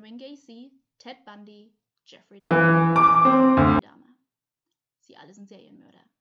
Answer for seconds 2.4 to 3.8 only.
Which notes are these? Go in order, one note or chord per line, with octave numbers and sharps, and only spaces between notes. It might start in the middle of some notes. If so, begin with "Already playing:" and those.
E3
D6
C4
D2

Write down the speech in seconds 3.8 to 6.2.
Dahmer. Sie alle sind Serienmörder.